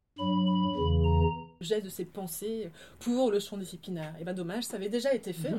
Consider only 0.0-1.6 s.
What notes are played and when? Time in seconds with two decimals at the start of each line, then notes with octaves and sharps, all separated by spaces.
0.18 G2 F#3 B5
0.47 B5
0.75 E2 C#3 E3
1.04 A#5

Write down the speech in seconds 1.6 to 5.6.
geste de ces pensées pour le champ disciplinaire? Et eh bien dommage, ça avait déjà été fait mhm.